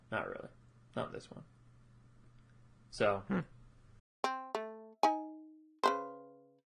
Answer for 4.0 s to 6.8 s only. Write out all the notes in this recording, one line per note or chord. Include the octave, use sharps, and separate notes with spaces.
C4
A3
D#4 G#5
C#3 B4 C5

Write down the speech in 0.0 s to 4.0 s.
Not really. Not this one. So, Hmm.